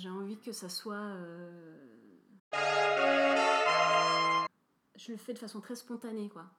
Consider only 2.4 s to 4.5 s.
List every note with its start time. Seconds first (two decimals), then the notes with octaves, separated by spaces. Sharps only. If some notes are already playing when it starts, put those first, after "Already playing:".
2.53 D3 G#4 D#5 F5
2.96 C#4 F#4
3.36 A4
3.66 E3 C6